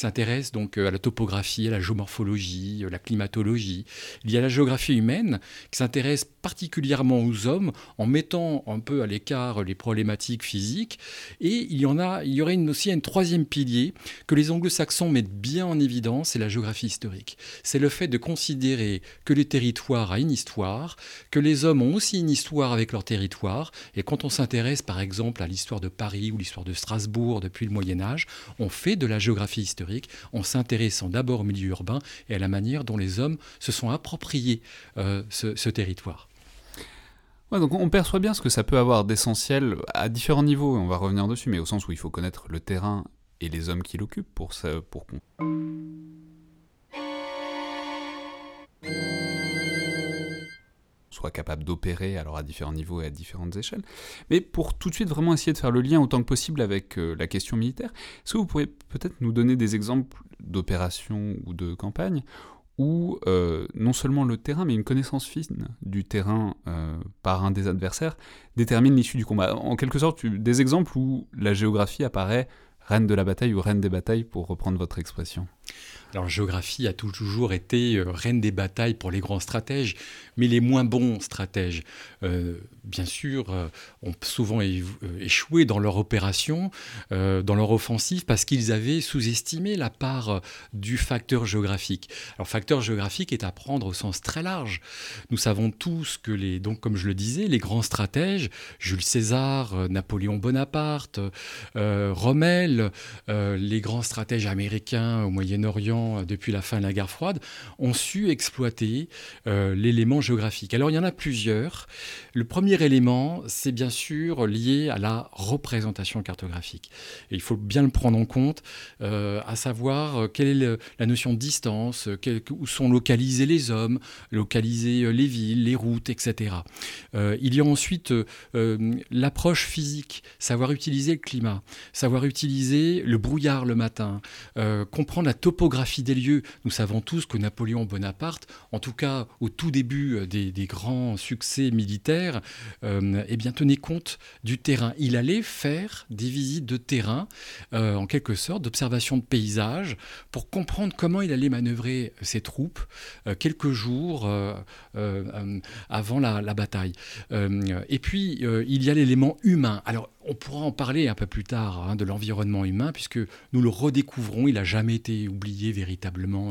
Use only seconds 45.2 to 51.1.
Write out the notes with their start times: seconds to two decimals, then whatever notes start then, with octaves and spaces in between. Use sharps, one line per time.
45.39 E3 D#4
46.92 D4 F4 C#5 A#5 B5 C#6
48.85 F#2 D#3 E3 G6 C7